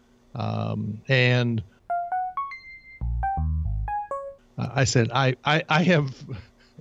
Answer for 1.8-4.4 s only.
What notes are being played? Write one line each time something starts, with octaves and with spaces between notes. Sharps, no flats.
F5
F#5
C#6
C7
A#1
G5
D#2
G#1
G#5
C#5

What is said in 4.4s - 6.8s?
I said, I, I, I have.